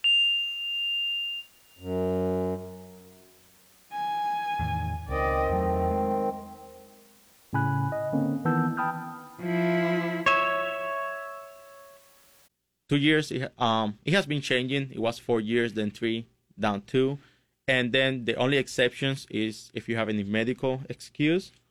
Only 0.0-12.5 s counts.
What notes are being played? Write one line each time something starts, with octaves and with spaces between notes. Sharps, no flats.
F7
F#2
G#5
E2 A2 D#3
C#2 D#3 C4 D5 D#5
E2 F#3 A3
G#3
A2 C#3 C#4 G#5 B5 F#6
D#5
D3 A#3 C4 C#4
D#3 E3 B3 A5 E6 G6
G5 A5 B5 D#6 F6 G6
F3 E4
C#5 E5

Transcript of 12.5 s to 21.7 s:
Two years, it, um, it has been changing. It was four years, then three, down two. And then the only exceptions is if you have any medical excuse